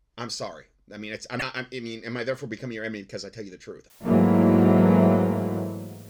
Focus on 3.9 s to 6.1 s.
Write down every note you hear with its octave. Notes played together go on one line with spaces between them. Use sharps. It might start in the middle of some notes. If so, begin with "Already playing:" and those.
G#2 E3 F#3 A3 A#3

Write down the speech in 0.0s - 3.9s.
I'm sorry. I mean, it's I'm not. i mean, am I therefore becoming your enemy because I tell you the truth?